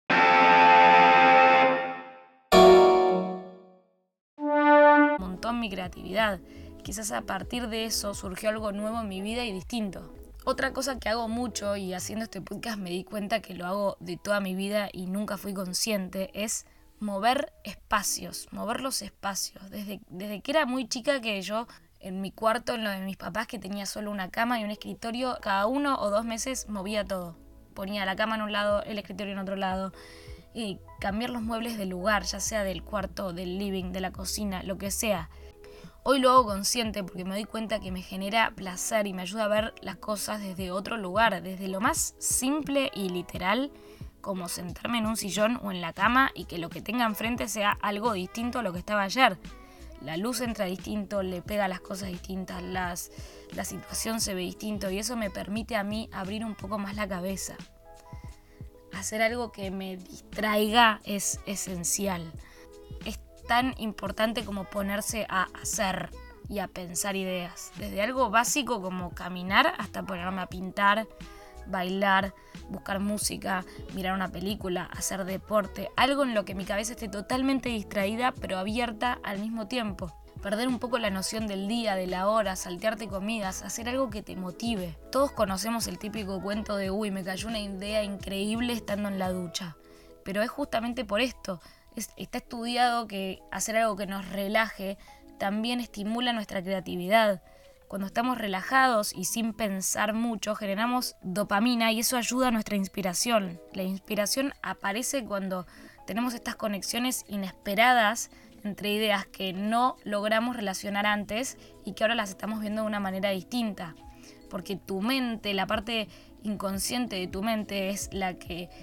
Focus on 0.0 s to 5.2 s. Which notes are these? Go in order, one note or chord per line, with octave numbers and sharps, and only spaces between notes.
C4 A4
F#3 A#3 C#4 E4 D5 D#5
D4